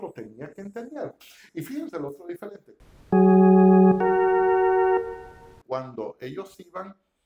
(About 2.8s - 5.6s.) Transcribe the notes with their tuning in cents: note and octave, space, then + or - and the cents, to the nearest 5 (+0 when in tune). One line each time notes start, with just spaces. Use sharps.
F#3 +30 G#4 +0
F#4 +25 A#4 -20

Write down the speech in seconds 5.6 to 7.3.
Cuando ellos iban